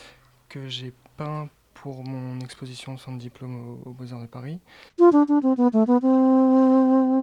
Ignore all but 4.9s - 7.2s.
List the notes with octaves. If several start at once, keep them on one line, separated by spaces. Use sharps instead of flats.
F4
D4
D4
C4
B3
A3
B3
C4